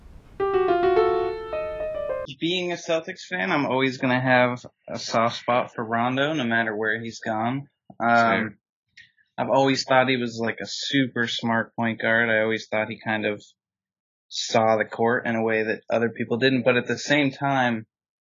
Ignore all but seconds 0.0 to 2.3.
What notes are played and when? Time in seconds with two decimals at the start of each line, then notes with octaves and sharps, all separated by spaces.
0.40 G4
0.54 F#4
0.68 F4
0.83 F#4
0.96 A4
1.53 D#5
1.80 D#5
1.95 D5
2.09 C5